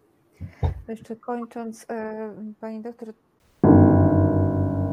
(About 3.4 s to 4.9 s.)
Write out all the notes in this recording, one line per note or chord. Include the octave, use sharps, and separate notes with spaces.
G1 F#2 D#3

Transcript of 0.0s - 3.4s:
Jeszcze kończąc, e, Pani doktor,